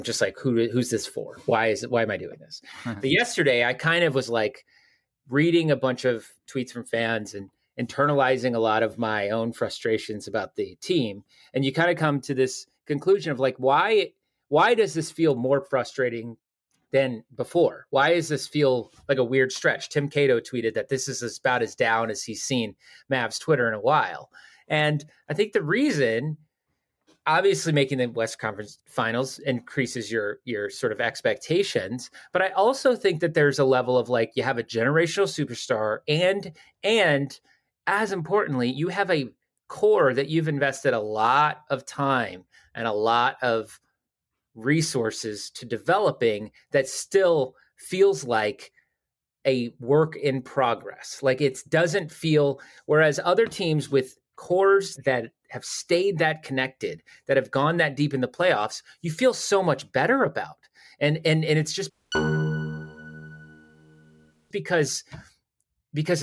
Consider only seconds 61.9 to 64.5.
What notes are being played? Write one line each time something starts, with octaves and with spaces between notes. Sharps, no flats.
D#2 F#6